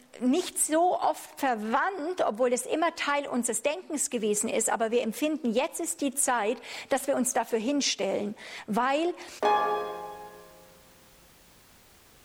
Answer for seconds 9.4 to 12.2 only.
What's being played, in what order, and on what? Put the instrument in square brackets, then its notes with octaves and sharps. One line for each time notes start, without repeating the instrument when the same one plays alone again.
[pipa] F3 G#5 [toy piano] G#4 D#5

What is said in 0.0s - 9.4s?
nicht so oft verwandt, obwohl es immer Teil unseres Denkens gewesen ist. Aber wir empfinden, jetzt ist die Zeit, dass wir uns dafür hinstellen, weil